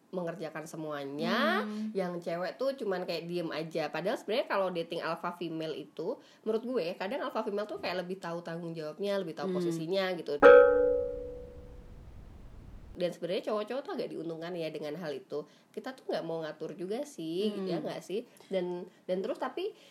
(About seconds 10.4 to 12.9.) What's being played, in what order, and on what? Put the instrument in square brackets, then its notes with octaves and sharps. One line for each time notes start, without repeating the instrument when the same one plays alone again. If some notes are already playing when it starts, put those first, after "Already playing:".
[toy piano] D4 A#4 B4 C#5 D6